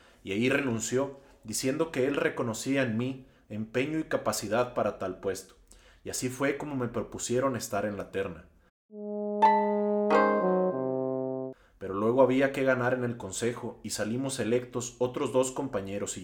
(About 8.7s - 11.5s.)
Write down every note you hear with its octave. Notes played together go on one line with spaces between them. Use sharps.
G#3
A5 B5
D#3 C#4 C5
F#3
C3